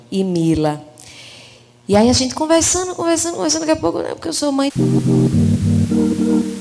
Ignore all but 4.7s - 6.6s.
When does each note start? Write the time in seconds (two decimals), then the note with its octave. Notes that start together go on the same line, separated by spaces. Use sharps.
4.75 C3 F3 A#3 D#4 G4
5.04 C3 F3 A#3 D#4 G4
5.33 G2 D#3 G3 A#3
5.61 G2 D#3 G3 A#3
5.90 G3 A#3 D#4 A#4
6.18 G3 A#3 D#4 A#4